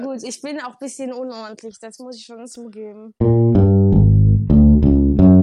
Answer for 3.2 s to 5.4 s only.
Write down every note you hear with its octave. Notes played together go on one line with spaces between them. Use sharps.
A#2
G2
G#1
D2
C#2
F#2